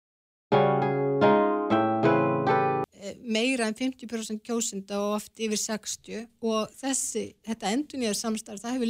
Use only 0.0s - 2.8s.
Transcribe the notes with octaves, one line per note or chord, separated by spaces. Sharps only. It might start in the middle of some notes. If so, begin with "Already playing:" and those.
C#3 G3 C#4 F#4
G#4
G#3 D#4 F4
A2 E5 G5
C#3 E3 C4 B4
G4 A4 B4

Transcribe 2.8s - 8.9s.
meira en 50% kjósenda og oft yfir 60 og þessi, þetta endunýjar samstarf það hefur